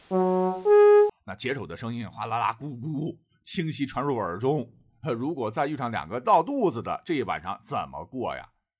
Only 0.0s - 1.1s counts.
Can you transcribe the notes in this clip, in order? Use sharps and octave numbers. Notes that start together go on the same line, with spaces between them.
F#3
G#4